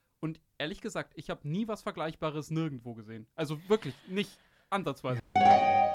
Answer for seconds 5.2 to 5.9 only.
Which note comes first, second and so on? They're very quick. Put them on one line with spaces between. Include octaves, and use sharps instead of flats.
F#5 C#5 G5 D#5